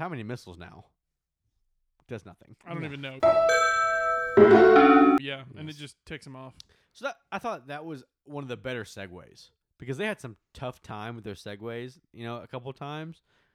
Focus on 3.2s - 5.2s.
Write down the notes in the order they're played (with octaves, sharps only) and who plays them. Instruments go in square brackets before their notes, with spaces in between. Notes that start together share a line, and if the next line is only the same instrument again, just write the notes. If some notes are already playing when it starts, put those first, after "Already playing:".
[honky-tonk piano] E5
[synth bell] B4 E6 G6
[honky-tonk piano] A2 G#3
A3 F4 F#4
[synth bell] C#4 D4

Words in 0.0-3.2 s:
how many missiles now? Does nothing. I don't even know.